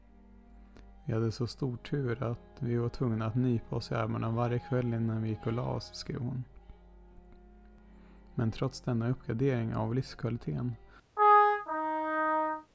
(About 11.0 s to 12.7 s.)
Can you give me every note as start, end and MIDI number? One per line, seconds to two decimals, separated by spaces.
11.19 11.54 68
11.68 12.55 63